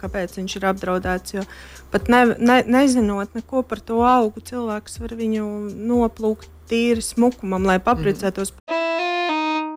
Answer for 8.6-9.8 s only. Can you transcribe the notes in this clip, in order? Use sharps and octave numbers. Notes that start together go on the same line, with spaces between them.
E4
F4
D#4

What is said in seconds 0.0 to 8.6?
kāpēc viņš ir apdraudēts, jo pat ne, ne, nezinot neko par to augu, cilvēks var viņu noplūkt tīri smukumam, lai paprecētos, mm.